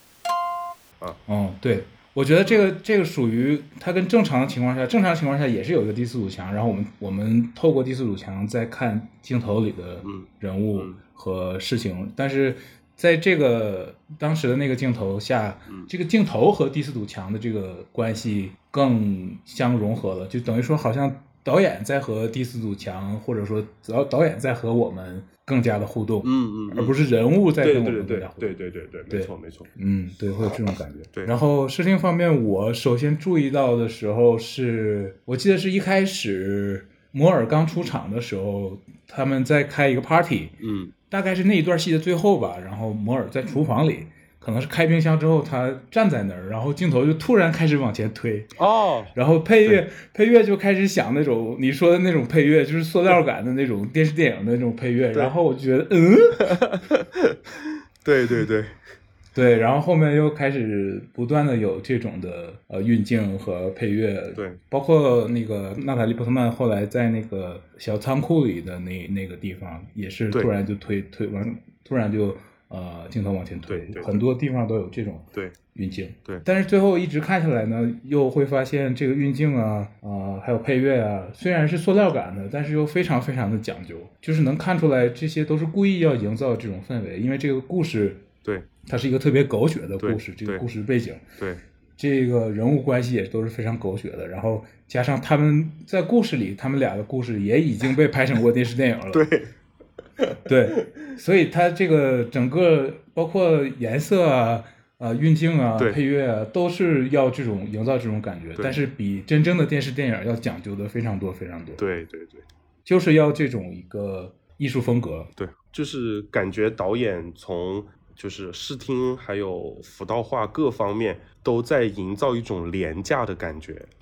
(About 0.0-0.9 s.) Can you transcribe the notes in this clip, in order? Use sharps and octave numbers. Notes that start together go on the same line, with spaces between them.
F5 C6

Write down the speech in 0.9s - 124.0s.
啊，嗯，对，我觉得这个这个属于它跟正常的情况下，正常情况下也是有一个第四堵墙，然后我们我们透过第四堵墙再看镜头里的嗯。人物嗯。和事情，但是在这个当时的那个镜头下，嗯。这个镜头和第四堵墙的这个关系更相融合了，就等于说好像导演在和第四堵墙，或者说导导演在和我们更加的互动，嗯嗯，而不是人物在跟我们互动。对对对对，对没错没错，嗯，对，会有这种感觉。对然后视听方面，我首先注意到的时候是，我记得是一开始摩尔刚出场的时候，他们在开一个 party，嗯大概是那一段戏的最后吧。然后摩尔在厨房里，可能是开冰箱之后，他站在那儿，然后镜头就突然开始往前推，哦，然后配乐配乐就开始响那种你说的那种配乐，就是塑料感的那种电视电影的那种配乐。然后我就觉得，嗯。对对对，对，然后后面又开始不断的有这种的呃运镜和配乐，对，包括那个娜塔莉波特曼后来在那个小仓库里的那那个地方，也是突然就推推完，突然就呃镜头往前推对，对很多地方都有这种对运镜。对。但是最后一直看下来呢，又会发现这个运镜啊，啊、还有配乐啊，虽然是塑料感的，但是又非常非常的讲究，就是能看出来这些都是故意要营造这种氛围，因为这个故事对。它是一个特别狗血的故事，这个故事背景，对。这个人物关系也都是非常狗血的，然后加上他们在故事里，他们俩的故事也已经被拍成过电视电影了，对对，所以它这个整个包括颜色啊、啊运镜啊、配乐啊，都是要这种营造这种感觉，但是比真正的电视电影要讲究的非常多非常多。对对对，就是要这种一个艺术风格。对，就是感觉导演从就是视听还有服道化各方面都在营造一种廉价的感觉。